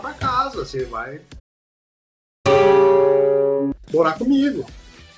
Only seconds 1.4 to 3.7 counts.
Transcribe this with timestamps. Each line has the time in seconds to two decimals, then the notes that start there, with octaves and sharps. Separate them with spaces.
2.46 C#3 G4